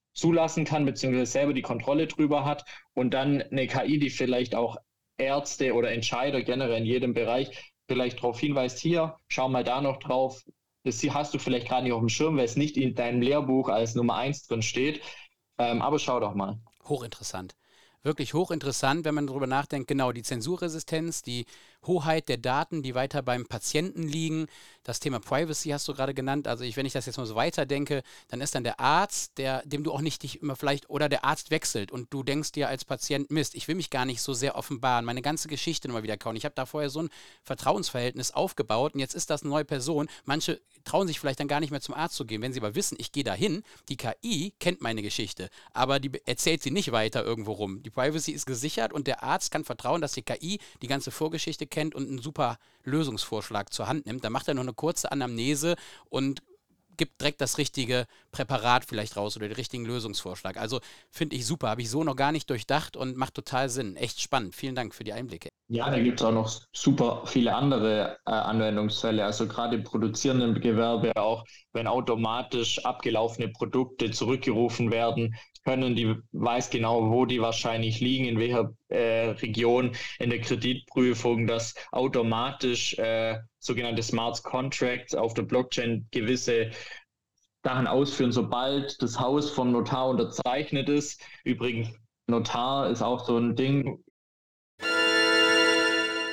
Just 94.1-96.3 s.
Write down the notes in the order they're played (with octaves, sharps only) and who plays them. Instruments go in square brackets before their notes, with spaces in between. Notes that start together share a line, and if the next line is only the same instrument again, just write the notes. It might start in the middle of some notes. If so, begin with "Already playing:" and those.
[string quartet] E4 A4 B4 F6 A6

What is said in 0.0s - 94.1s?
zulassen kann, beziehungsweise selber die Kontrolle drüber hat und dann eine KI, die vielleicht auch Ärzte oder Entscheider generell in jedem Bereich vielleicht darauf hinweist, hier, schau mal da noch drauf, das hast du vielleicht gerade nicht auf dem Schirm, weil es nicht in deinem Lehrbuch als Nummer eins drin steht. Ähm, aber schau doch mal. Hochinteressant wirklich hochinteressant, wenn man darüber nachdenkt. Genau, die Zensurresistenz, die Hoheit der Daten, die weiter beim Patienten liegen. Das Thema Privacy hast du gerade genannt. Also ich, wenn ich das jetzt mal so weiterdenke, dann ist dann der Arzt, der, dem du auch nicht dich immer vielleicht, oder der Arzt wechselt und du denkst dir als Patient, Mist, ich will mich gar nicht so sehr offenbaren, meine ganze Geschichte nochmal wieder kauen. Ich habe da vorher so ein Vertrauensverhältnis aufgebaut und jetzt ist das eine neue Person. Manche trauen sich vielleicht dann gar nicht mehr zum Arzt zu gehen, wenn sie aber wissen, ich gehe dahin, die KI kennt meine Geschichte, aber die erzählt sie nicht weiter irgendwo rum. Die Privacy ist gesichert und der Arzt kann vertrauen, dass die KI die ganze Vorgeschichte kennt und einen super Lösungsvorschlag zur Hand nimmt. Da macht er noch eine kurze Anamnese und gibt direkt das richtige Präparat vielleicht raus oder den richtigen Lösungsvorschlag. Also finde ich super, habe ich so noch gar nicht durchdacht und macht total Sinn. Echt spannend. Vielen Dank für die Einblicke. Ja, da gibt es auch noch super viele andere äh, Anwendungsfälle. Also gerade im produzierenden Gewerbe auch, wenn automatisch abgelaufene Produkte zurückgerufen werden, können, die weiß genau, wo die wahrscheinlich liegen, in welcher äh, Region in der Kreditprüfung, dass automatisch äh, sogenannte Smart Contracts auf der Blockchain gewisse Sachen ausführen, sobald das Haus vom Notar unterzeichnet ist. Übrigens, Notar ist auch so ein Ding,